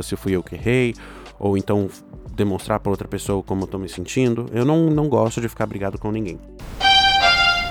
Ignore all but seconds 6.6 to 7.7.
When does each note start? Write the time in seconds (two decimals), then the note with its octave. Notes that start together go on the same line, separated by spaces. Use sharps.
6.82 G5
7.21 F5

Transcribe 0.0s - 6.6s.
se fui eu que errei, ou então demonstrar para outra pessoa como eu tô me sentindo. Eu não, não gosto de ficar brigado com ninguém.